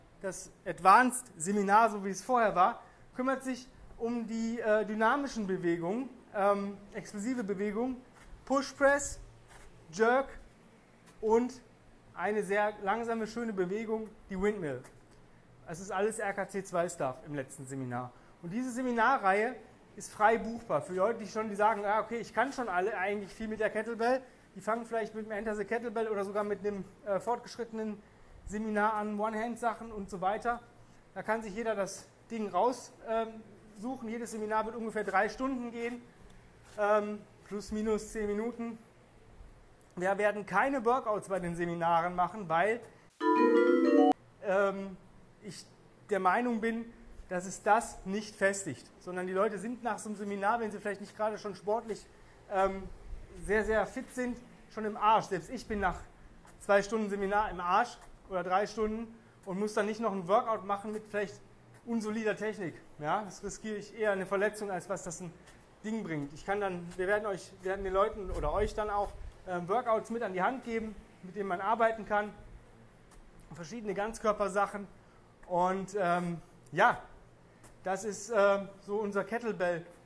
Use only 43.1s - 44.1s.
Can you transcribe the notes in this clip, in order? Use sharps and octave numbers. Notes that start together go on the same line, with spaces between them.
D#4 F4 A4 B5
A3 B3 D#4 F4 A#4 B4
D4 F4 B4
C4 E4 B4
C#4 D#4 A#4 D5
F#5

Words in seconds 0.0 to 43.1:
das Advanced Seminar, so wie es vorher war, kümmert sich um die äh, dynamischen Bewegungen ähm, explosive Bewegung, Push Press, Jerk und eine sehr langsame, schöne Bewegung, die Windmill. Es ist alles RKC2-Stuff im letzten Seminar. Und diese Seminarreihe ist frei buchbar für Leute, die schon die sagen, ah, okay, ich kann schon alle eigentlich viel mit der Kettlebell. Die fangen vielleicht mit dem Enter the Kettlebell oder sogar mit einem äh, fortgeschrittenen Seminar an, One-Hand-Sachen und so weiter. Da kann sich jeder das Ding raussuchen. Ähm, Jedes Seminar wird ungefähr drei Stunden gehen ähm, plus minus 10 Minuten. Wir werden keine Workouts bei den Seminaren machen, weil